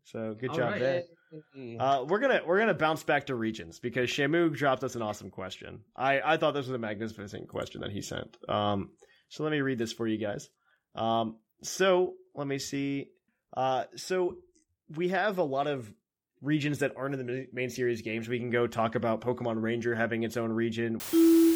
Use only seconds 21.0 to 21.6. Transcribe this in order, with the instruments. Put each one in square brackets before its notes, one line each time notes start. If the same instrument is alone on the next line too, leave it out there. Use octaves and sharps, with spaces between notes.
[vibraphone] E4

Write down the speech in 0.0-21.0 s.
So good All job right. there. Uh, we're gonna we're gonna bounce back to regions because Shamu dropped us an awesome question. I I thought this was a magnificent question that he sent. Um, so let me read this for you guys. Um, so let me see. Uh, so we have a lot of regions that aren't in the main series games. We can go talk about Pokemon Ranger having its own region.